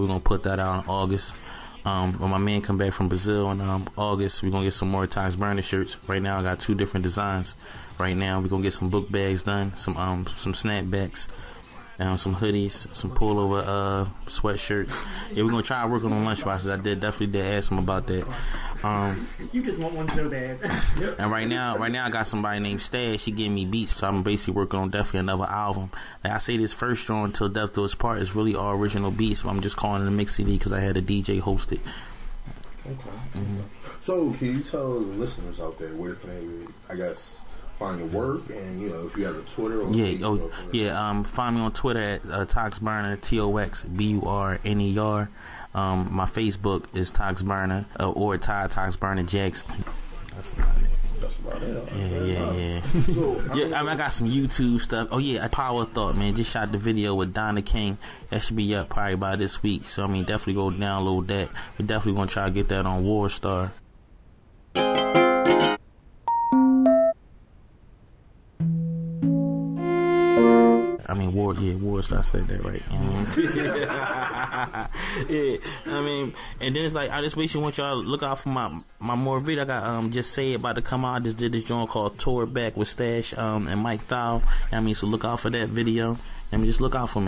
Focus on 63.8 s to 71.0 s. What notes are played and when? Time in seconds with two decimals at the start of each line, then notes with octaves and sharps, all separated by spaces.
64.75 G#3 C4 G5 G#5
64.95 E5 C6
65.15 C4 F4 C6 D6
65.45 G#3 D#4 F4
65.60 D#5 F5 F#5 B5
66.28 A#5
66.52 C4
66.86 E5
68.60 E3
69.22 E3 A3 C#4
69.79 F4
70.37 A#3 F#4 D5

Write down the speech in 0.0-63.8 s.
We're gonna put that out in August. Um, when my man come back from Brazil in um, August, we're gonna get some more Tox Burner shirts. Right now, I got two different designs. Right now, we're gonna get some book bags done, some um, some snapbacks um, some hoodies, some pullover uh, sweatshirts. Yeah, we're gonna try to work on the lunchboxes. I did definitely did ask him about that. Um, You just want one so bad. and right now, right now I got somebody named Stash. She gave me beats, so I'm basically working on definitely another album. Like I say, this first joint until Death Do Us Part is really all original beats. But I'm just calling it a mix CD because I had a DJ host it. Okay. So, can you tell the listeners out there where can they, I guess, find your work and you know if you have a Twitter or Yeah, Facebook oh, or- yeah. Um, find me on Twitter at uh, Tox Burner, T O X B U R N E R. Um, my Facebook is Toxburner uh, or Todd Toxburner Jackson. That's about it. That's about it. Yeah, yeah, yeah. So, yeah, I, mean, I got some YouTube stuff. Oh yeah, Power Thought, man. Just shot the video with Donna King. That should be up probably by this week. So I mean, definitely go download that. We're definitely gonna try to get that on War Star.